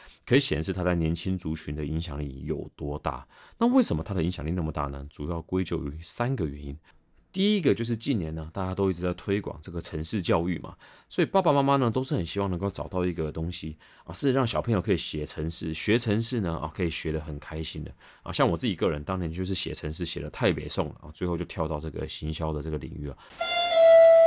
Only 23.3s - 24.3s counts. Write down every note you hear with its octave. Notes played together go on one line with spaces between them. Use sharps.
F5
E5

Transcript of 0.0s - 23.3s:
可以显示它在年轻族群的影响力有多大。那为什么它的影响力那么大呢？主要归咎于三个原因。第一个就是近年呢，大家都一直在推广这个城市教育嘛，所以爸爸妈妈呢都是很希望能够找到一个东西啊，是让小朋友可以写城市、学城市呢啊，可以学得很开心的啊。像我自己个人当年就是写城市写的太北宋了啊，最后就跳到这个行销的这个领域了。